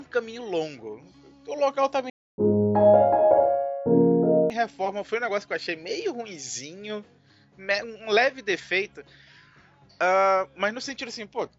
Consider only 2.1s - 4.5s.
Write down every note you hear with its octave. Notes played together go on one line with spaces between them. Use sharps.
G#2 G#3
D#5 G#5
C#5 F5
D#5 G#5
C#5 F5
C#3 F3 A#3
A#4 D#5